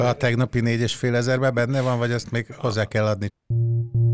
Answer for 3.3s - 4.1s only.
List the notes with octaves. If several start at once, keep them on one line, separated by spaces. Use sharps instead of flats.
A#2
A#2